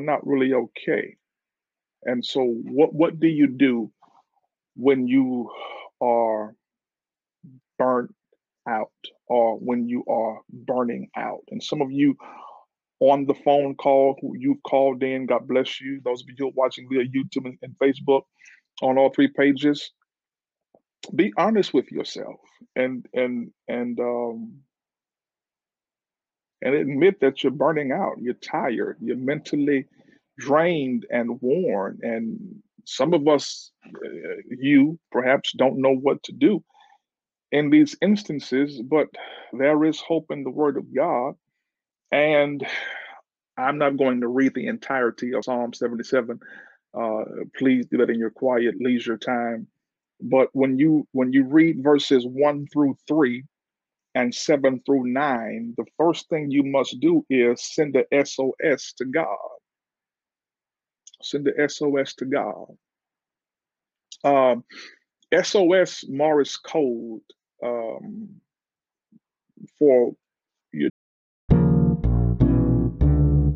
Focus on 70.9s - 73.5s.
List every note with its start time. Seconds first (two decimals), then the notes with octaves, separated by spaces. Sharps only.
71.50 D#2 C#3 F3 A#3
72.04 A#1
72.40 A#1 B2 E3 C#4
73.01 C#2 D3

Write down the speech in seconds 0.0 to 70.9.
not really okay. And so, what what do you do when you are burnt out or when you are burning out. And some of you on the phone call who you've called in, God bless you. Those of you who are watching via YouTube and, Facebook on all three pages, be honest with yourself and and and um and admit that you're burning out, you're tired, you're mentally drained and worn and some of us uh, you perhaps don't know what to do in these instances, but there is hope in the Word of God. And I'm not going to read the entirety of Psalm 77. Uh, please do that in your quiet leisure time. But when you when you read verses one through three and seven through nine, the first thing you must do is send the SOS to God. Send the SOS to God. Um, SOS Morris code um, for you